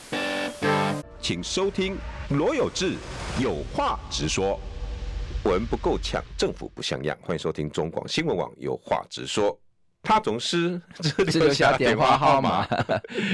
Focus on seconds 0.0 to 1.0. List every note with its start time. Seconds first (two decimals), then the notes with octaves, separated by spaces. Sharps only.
0.13 B3 D4 D5
0.62 G2 D3 A4 C5 D#5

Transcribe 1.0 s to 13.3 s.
请收听罗有志有话直说。文不够呛，政府不像样，欢迎收听中广新闻网有话直说。他总是这留下电话号码，